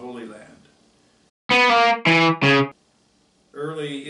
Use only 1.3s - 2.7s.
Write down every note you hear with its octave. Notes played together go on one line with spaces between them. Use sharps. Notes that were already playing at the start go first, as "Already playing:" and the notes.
B3
A#3
E3
C#3